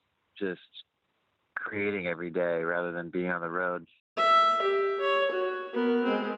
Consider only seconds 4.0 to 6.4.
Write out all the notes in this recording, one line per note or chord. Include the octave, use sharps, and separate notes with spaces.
E5
G4
C#5
F#4
B3 A#4
G#3 C4